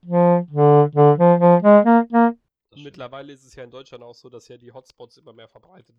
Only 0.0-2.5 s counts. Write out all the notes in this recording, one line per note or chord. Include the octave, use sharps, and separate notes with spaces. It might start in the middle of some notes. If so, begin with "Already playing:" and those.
F3
D3
D3
F3
F3
G#3
A#3
A#3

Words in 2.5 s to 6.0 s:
Und stimmt. mittlerweile ist es ja in Deutschland auch so, dass ja die Hotspots immer mehr verbreitet